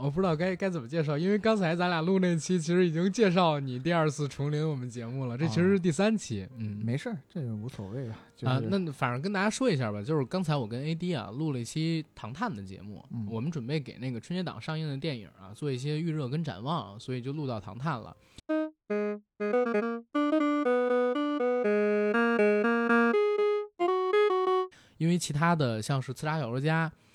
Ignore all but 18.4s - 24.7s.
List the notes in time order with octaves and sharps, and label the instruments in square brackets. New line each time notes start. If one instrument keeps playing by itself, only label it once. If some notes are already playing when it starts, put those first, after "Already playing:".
[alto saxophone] D#4
G#3
G#3
B3
A#3
G#3
A#3
D4
D#4
D4
B3
B3
D4
B3
G#3
A#3
G#3
A#3
A#3
G#4
G#4
F4
F#4
G#4
F#4
F#4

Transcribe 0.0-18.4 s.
我不知道该该怎么介绍，因为刚才咱俩录那期其实已经介绍你第二次重临我们节目了，这其实是第三期，嗯，没事儿，这个无所谓啊。啊，那反正跟大家说一下吧，就是刚才我跟 AD 啊录了一期《唐探》的节目，我们准备给那个春节档上映的电影啊做一些预热跟展望，所以就录到《唐探》了，